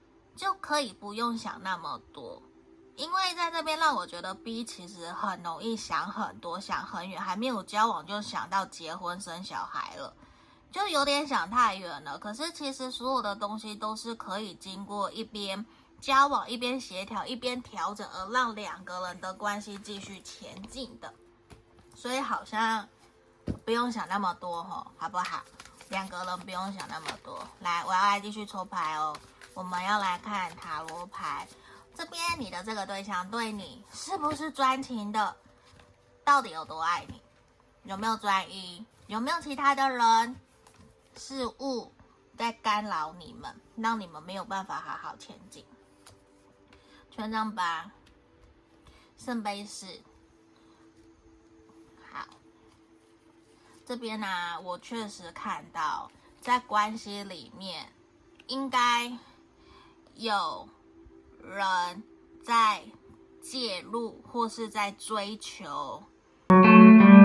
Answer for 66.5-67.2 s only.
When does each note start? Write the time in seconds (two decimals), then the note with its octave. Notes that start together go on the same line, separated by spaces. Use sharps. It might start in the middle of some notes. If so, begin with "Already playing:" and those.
Already playing: F#3
66.64 A3
67.00 G3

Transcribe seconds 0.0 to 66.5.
就可以不用想那么多。因为在这边让我觉得 B 其实很容易想很多，想很远，还没有交往就想到结婚生小孩了，就有点想太远了。可是其实所有的东西都是可以经过一边交往、一边协调、一边调整，而让两个人的关系继续前进的。所以好像不用想那么多吼，好不好？两个人不用想那么多。来，我要来继续抽牌哦。我们要来看塔罗牌。这边你的这个对象对你是不是专情的？到底有多爱你？有没有专一？有没有其他的人？事物在干扰你们，让你们没有办法好好前进。权杖八，圣杯四。好，这边呢、我确实看到在关系里面，应该有人在介入或是在追求